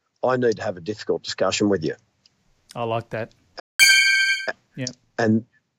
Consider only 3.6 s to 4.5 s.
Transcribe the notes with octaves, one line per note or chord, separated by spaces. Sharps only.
G6 C#7 D7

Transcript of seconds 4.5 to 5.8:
Yeah. and